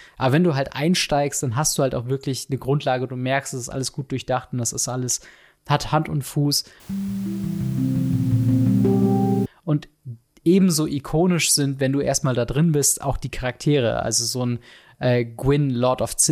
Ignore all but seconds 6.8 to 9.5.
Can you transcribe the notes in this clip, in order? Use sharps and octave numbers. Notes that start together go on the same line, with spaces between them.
G3
A#2
E4
E3
C3
C4
F3
A#2
A#2
C4
G3
G4
G#3
E3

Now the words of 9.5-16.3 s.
und ebenso ikonisch sind, wenn du erstmal da drin bist, auch die Charaktere. Also so ein äh, Gwyn Lord of,